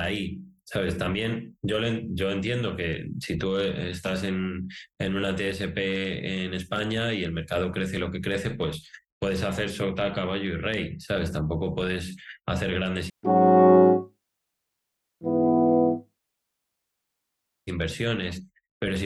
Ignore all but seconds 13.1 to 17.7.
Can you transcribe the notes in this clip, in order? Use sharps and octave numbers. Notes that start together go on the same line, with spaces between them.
G#2 F#3 C#4 F#4
G#2 E3 B3